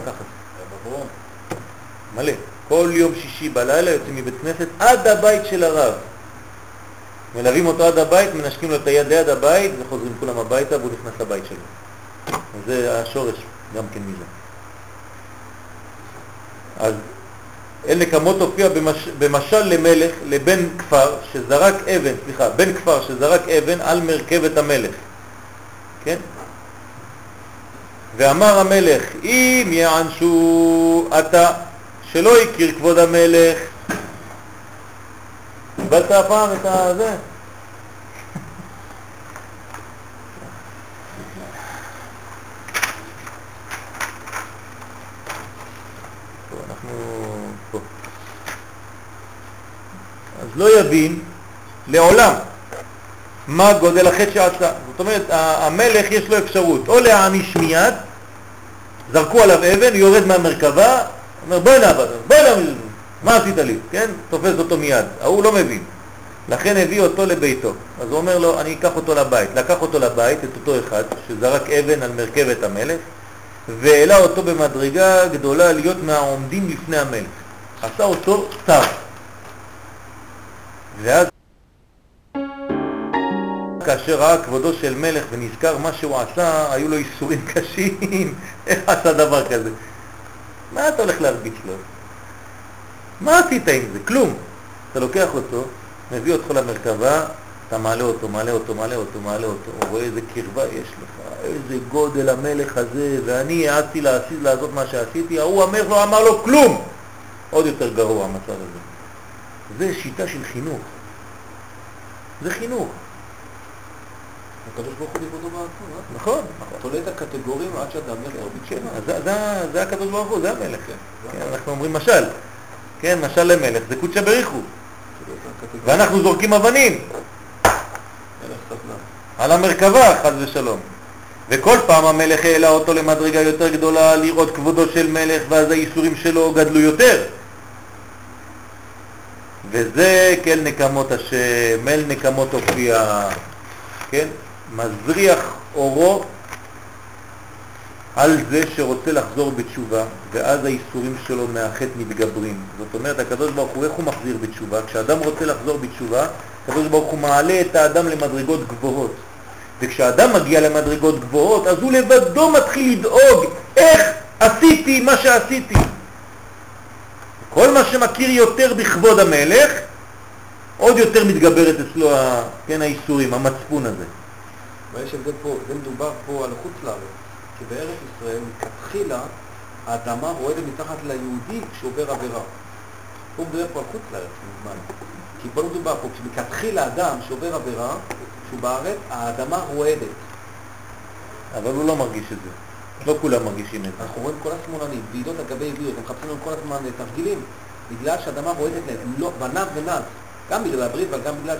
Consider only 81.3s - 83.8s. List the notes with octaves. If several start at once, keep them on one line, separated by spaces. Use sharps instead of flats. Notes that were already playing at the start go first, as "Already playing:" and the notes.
C#4
D2 C#4 D#4 G4
C#4 F#4 A#4 G#5 A#5 A#6
G3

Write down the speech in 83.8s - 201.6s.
כאשר ראה כבודו של מלך ונזכר מה שהוא עשה, היו לו איסורים קשים. איך עשה דבר כזה? מה אתה הולך להרביץ לו? מה עשית עם זה? כלום. אתה לוקח אותו, מביא אותך למרכבה, אתה מעלה אותו, מעלה אותו, מעלה אותו, מעלה אותו, הוא רואה איזה קרבה יש לך, איזה גודל המלך הזה, ואני העזתי לעשות, לעשות מה שעשיתי, ההוא המלך לא אמר לו כלום. עוד יותר גרוע המצב הזה. זה שיטה של חינוך. זה חינוך. הקדוש ברוך הוא לכבודו בעצמו, אה? נכון, נכון. תולה את הקטגורים עד שאדם ירביץ כן. אז זה, הקדוש ברוך הוא, זה המלך. כן, כן, המלך. אנחנו אומרים משל. כן, משל למלך, זה קודשא בריחו. ואנחנו זורקים אבנים. על המרכבה, חס ושלום. וכל פעם המלך העלה אותו למדרגה יותר גדולה לראות כבודו של מלך, ואז האיסורים שלו גדלו יותר. וזה כאל נקמות השם, אל נקמות הופיע, כן? מזריח אורו על זה שרוצה לחזור בתשובה, ואז האיסורים שלו מהחטא מתגברים. זאת אומרת, הקדוש ברוך הוא, איך הוא מחזיר בתשובה? כשאדם רוצה לחזור בתשובה, הקדוש ברוך הוא מעלה את האדם למדרגות גבוהות. וכשאדם מגיע למדרגות גבוהות, אז הוא לבדו מתחיל לדאוג איך עשיתי מה שעשיתי. כל מה שמכיר יותר בכבוד המלך, עוד יותר מתגברת אצלו כן, האיסורים, המצפון הזה. ויש הבדל פה, זה מדובר פה על חוץ לארץ. כי בארץ ישראל, מלכתחילה, האדמה רועדת מתחת ליהודי כשעובר עבירה. הוא מדבר פה על חוץ לארץ, מזמן. כי פה לא מדובר פה, כשמלכתחילה אדם שעובר עבירה, כשהוא בארץ, האדמה רועדת. אבל הוא לא מרגיש את זה. לא כולם מרגישים את זה. אנחנו רואים כל השמאלנים, ועידות על גבי ועידות, הם מחפשים לנו כל הזמן תרגילים, בגלל שהאדמה רועדת להם, הם לא, בנב ונז, גם בגלל הברית, אבל גם בגלל